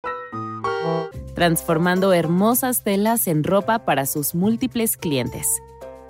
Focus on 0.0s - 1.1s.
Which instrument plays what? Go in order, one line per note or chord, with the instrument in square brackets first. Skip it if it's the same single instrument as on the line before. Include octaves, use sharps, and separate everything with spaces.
[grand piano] B4 E6 A#6
[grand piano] A2 [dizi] D#6
[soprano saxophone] G4 [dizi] A#4 [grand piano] C#6 F6
[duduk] E3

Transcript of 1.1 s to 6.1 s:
transformando hermosas telas en ropa para sus múltiples clientes.